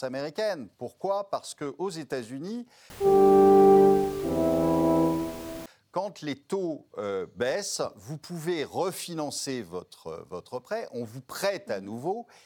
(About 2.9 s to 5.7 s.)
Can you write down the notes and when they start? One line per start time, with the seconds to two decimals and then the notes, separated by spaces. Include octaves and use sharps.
3.02 D2 D3 G3 G4
4.24 E2 E3 C4 E4